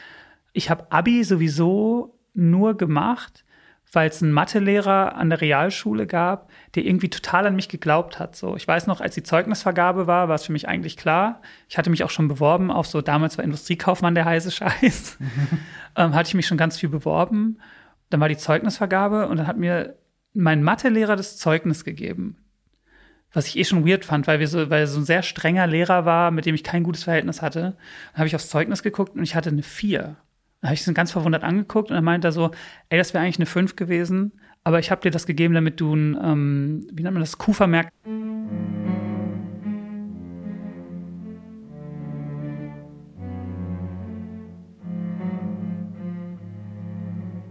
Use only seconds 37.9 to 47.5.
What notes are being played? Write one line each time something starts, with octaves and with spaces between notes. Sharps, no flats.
A3
G#2 F3
F#3
G#3
F2 F3
G#3
A3
D2 D3 F3
C#4
D4
F#2 F3 B3
A3
G#2 F3
F#3
F3
F3
G#2 F3
F#3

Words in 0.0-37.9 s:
ich habe Abi sowieso nur gemacht, weil es einen Mathelehrer an der Realschule gab, der irgendwie total an mich geglaubt hat. So, ich weiß noch, als die Zeugnisvergabe war, war es für mich eigentlich klar. Ich hatte mich auch schon beworben auf so damals war Industriekaufmann der heiße Scheiß. ähm, hatte ich mich schon ganz viel beworben. Dann war die Zeugnisvergabe und dann hat mir mein Mathelehrer das Zeugnis gegeben was ich eh schon weird fand, weil wir so, weil er so ein sehr strenger Lehrer war, mit dem ich kein gutes Verhältnis hatte. Dann habe ich aufs Zeugnis geguckt und ich hatte eine 4. Dann habe ich ihn ganz verwundert angeguckt und dann meinte er so, ey, das wäre eigentlich eine 5 gewesen, aber ich habe dir das gegeben, damit du ein, ähm, wie nennt man das, Q-Vermerk